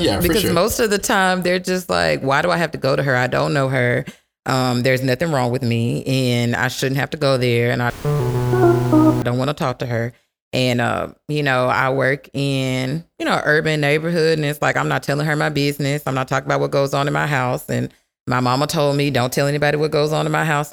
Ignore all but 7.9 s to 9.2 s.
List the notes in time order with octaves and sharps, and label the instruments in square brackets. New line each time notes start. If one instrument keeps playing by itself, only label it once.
[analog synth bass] D3
B2
B2
[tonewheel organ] F#4
F4
D#4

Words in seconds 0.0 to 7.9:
Yeah, because sure. most of the time they're just like, why do I have to go to her? I don't know her. Um, there's nothing wrong with me, and I shouldn't have to go there, and I